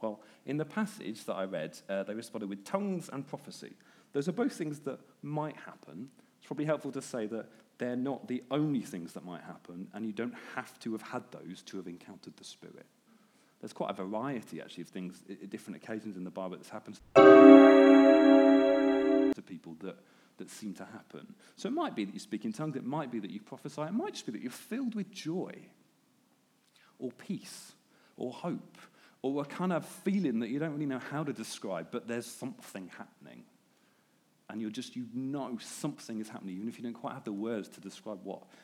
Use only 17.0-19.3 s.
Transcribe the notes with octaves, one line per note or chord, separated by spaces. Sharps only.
C#4 D#4 G4 C#5 E5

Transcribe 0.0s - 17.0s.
Well, in the passage that I read, uh, they responded with tongues and prophecy. Those are both things that might happen. It's probably helpful to say that they're not the only things that might happen, and you don't have to have had those to have encountered the Spirit. There's quite a variety, actually, of things at different occasions in the Bible that happens